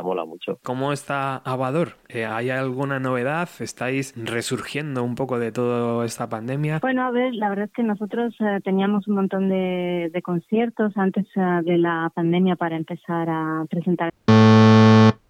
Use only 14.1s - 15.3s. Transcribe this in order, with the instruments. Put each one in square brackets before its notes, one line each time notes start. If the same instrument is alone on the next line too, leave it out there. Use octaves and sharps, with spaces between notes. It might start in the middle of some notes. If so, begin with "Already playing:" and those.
[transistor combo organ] A2